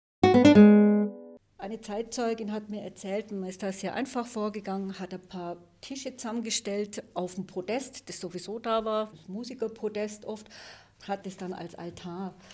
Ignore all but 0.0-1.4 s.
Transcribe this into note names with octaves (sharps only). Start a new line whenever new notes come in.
F#4
B3
D4
G#3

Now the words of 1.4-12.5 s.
Eine Zeitzeugin hat mir erzählt, man ist da sehr einfach vorgegangen, hat ein paar Tische zusammengestellt auf dem Podest, das sowieso da war, das Musikerpodest oft, hat es dann als Altar